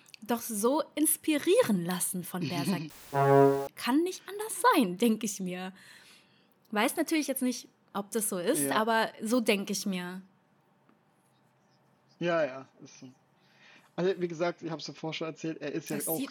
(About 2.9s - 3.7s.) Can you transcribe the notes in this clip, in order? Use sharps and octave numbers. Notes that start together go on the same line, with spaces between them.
C#3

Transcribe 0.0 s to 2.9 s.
doch so inspirieren lassen von Berserk.